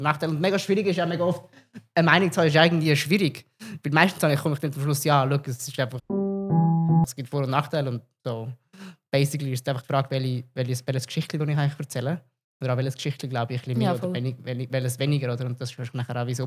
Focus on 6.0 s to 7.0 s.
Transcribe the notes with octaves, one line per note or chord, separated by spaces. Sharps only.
G3
E3
E3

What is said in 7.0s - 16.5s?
es gibt Vor- und Nachteile und so. Basically ist es einfach die Frage, welche, welches, welches Geschichtchen das ich eigentlich erzähle. Oder auch welches Geschichtchen, glaube ich, ein bisschen mehr Ja, oder wenig, welches weniger. Oder? Und das ist nachher auch, wie so